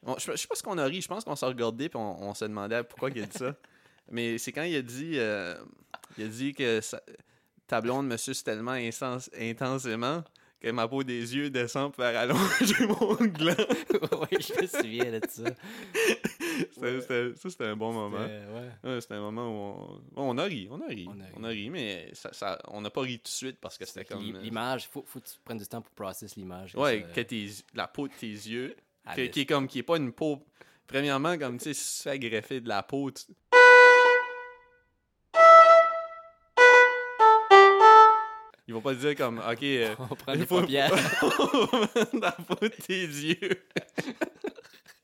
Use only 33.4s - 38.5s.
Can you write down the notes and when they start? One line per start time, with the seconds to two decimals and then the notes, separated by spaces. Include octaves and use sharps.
33.53 B4
35.36 E5
36.58 B4
37.20 A4
37.51 G4
37.81 A4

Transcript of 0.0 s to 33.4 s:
On- je, je sais pas ce qu'on a ri. Je pense qu'on s'est regardé puis on, on se demandait pourquoi il a dit ça. Mais c'est quand il a dit. euh, il a dit que sa- ta blonde me suce tellement intensément que ma peau des yeux descend pour faire allonger mon gland. oui, je me souviens de ça. Ça, c'était un bon moment. Euh, ouais. Ouais, c'était un moment où on, on a ri, on a ri, On a ri. on a ri, mais ça, ça- on n'a pas ri tout de suite parce que c'était comme... l'i- L'image, faut, faut que tu prennes du temps pour process l'image. Ouais, Ça- que tes, la peau de tes yeux, Ah, que- qui est comme, qui est pas une peau... Premièrement, comme, tu sais, si tu fais greffer de la peau, tu-